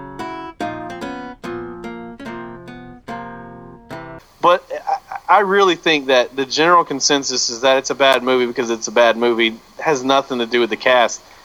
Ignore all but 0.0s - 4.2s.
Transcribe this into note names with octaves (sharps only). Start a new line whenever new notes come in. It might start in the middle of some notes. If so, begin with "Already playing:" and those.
Already playing: C#3 F#3
E4 F#4
A#2 F3 D#4 F4
C4
B3 C#4
A#2 F3 B3
A#3
C#4
C3 F3 A#3 C4
B3
C3 F3 A#3
C3 E3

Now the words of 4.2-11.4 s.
but I, I really think that the general consensus is that it's a bad movie because it's a bad movie. It has nothing to do with the cast,